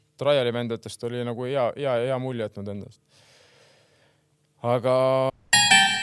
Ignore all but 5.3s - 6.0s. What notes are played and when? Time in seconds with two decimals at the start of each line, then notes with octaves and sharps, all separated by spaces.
5.53 G#5 A#5
5.71 G5 A5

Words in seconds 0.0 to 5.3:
trial'i mängijatest oli nagu hea, hea, hea mulje jätnud endast aga